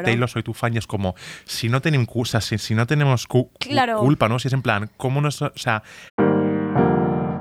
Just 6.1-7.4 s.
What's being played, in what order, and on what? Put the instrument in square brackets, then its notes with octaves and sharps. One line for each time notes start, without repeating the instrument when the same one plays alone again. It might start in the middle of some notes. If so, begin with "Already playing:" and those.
[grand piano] G#2 D#3 G3 A#3
F1 F2 D3 G3 A#3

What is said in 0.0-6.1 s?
Taylor, soy tu fan, y es como, si no tenemos, o sea, si, si no tenemos cu- cu- Claro. culpa, ¿no? Si es en plan, ¿cómo nos, o sea,